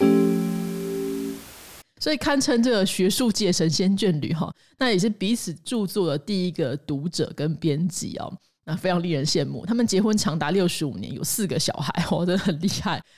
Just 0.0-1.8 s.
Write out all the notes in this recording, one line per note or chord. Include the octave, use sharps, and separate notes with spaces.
F3 A3 C#4 G4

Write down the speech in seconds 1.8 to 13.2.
所以堪称这个学术界神仙眷侣哈，那也是彼此著作的第一个读者跟编辑哦，那非常令人羡慕。他们结婚长达六十五年，有四个小孩哦， 真的很厉害。